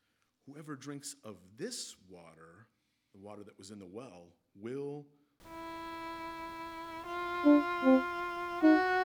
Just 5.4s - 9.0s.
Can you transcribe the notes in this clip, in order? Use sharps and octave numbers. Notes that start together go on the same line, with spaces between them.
E4
F4
D4
C4
D#4 F#4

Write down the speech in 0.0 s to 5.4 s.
Whoever drinks of this water, the water that was in the well, will